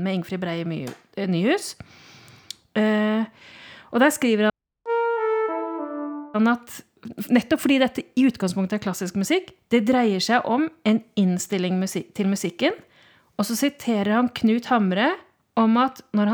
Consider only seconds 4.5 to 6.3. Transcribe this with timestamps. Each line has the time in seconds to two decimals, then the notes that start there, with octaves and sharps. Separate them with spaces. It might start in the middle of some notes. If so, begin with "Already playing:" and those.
4.88 A#4
5.17 A4
5.48 E4
5.79 D4